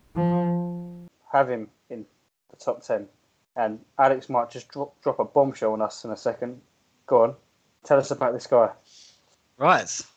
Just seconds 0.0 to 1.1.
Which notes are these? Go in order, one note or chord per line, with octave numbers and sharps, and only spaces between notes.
F3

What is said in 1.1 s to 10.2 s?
have him in the top 10. And Alex might just drop, drop a bombshell on us in a second. Go on, tell us about this guy. Right.